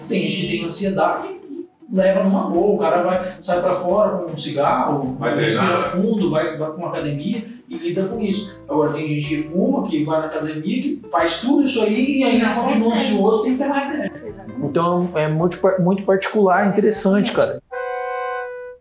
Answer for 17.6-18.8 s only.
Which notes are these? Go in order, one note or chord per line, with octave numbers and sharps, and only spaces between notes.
B4 C5 F#5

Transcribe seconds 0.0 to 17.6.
Tem gente que tem ansiedade e leva numa boa, o cara vai, sai para fora, fuma um cigarro, Vai respira treinar. fundo, vai, vai para uma academia e lida com isso. Agora tem gente que fuma, que vai na academia, que faz tudo isso aí e ainda Não continua consegue. ansioso, tem que ter mais. Exatamente. Então é muito, muito particular, interessante, cara.